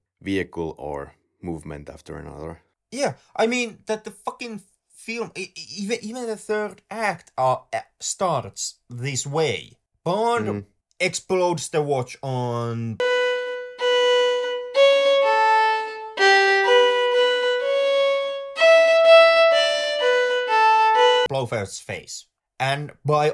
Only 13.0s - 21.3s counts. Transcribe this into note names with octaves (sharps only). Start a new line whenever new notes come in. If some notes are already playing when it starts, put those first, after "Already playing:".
Already playing: B4
B4
C#5
A4
G4
B4
B4
C#5
E5
E5
D5
B4
A4
B4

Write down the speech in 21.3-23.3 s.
Blofeld's face. And by